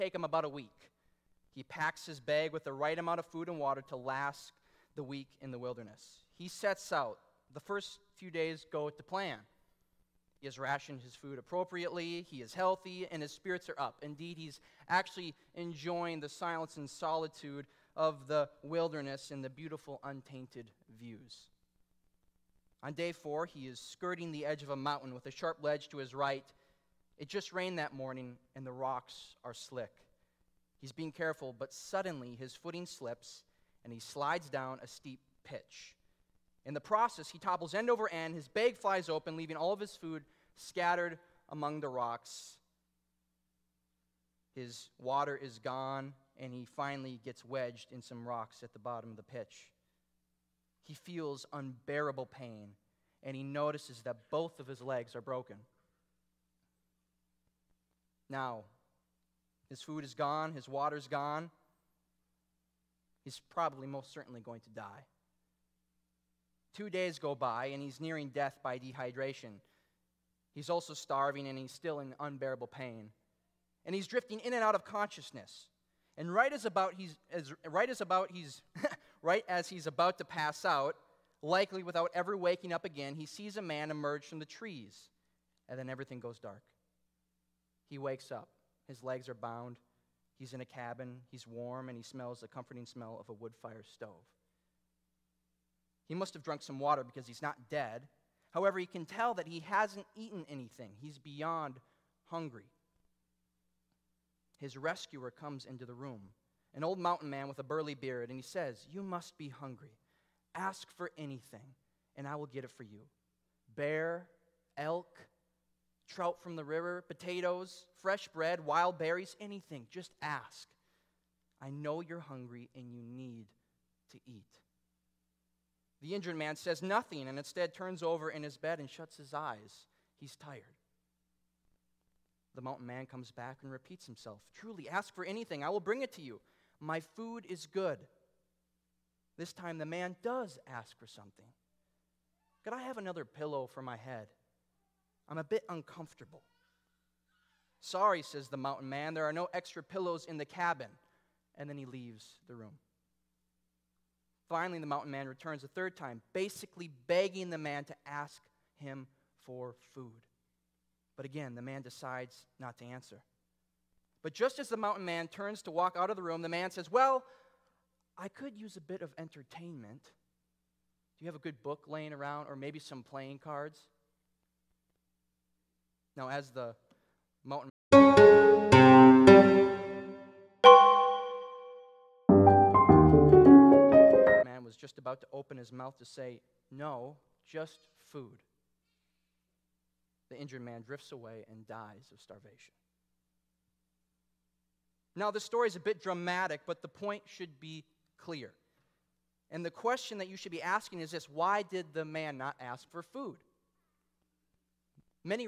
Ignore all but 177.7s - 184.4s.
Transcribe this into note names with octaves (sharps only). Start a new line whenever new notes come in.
C#4
G#3
C3
G3
B4 G5 C6 C#6
G2
G5
C6
D#2
D3
F#4
C#4
C#5
D#5
C5
A#6